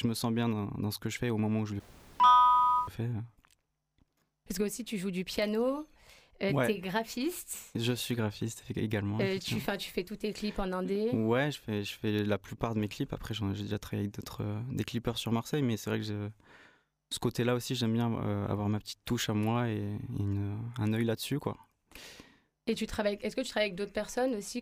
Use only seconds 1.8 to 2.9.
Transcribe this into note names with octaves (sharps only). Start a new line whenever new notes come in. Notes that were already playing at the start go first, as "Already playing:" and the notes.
B5 D#6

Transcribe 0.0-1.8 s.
je me sens bien dans, dans ce que je fais au moment où je le